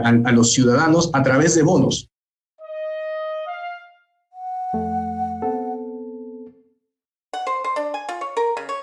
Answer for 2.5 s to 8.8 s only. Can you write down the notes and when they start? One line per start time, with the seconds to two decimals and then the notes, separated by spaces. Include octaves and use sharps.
2.61 D#5
3.47 F5
4.33 F#5
4.73 F2 A3
5.42 B3 C4 A4
7.33 F#5
7.47 C5
7.64 C5
7.76 D4
7.94 G#5
8.09 F4
8.21 C#5
8.37 A#4
8.57 C#3
8.69 C#5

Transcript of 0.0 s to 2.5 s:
a, los ciudadanos a través de bonos.